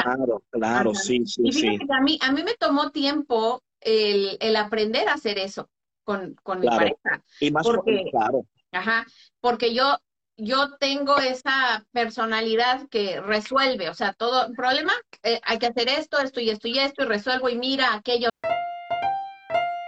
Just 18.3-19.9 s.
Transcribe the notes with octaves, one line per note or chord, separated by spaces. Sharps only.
E5
F5
F5
G5
E5
F5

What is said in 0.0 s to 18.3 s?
Claro, claro, sí, sí, y sí. a mí, a mí me tomó tiempo el, el aprender a hacer eso con, con mi pareja. Y más porque, claro. Ajá, porque yo yo tengo esa personalidad que resuelve, o sea, todo problema, eh, hay que hacer esto, esto y esto y esto, y resuelvo y mira aquello,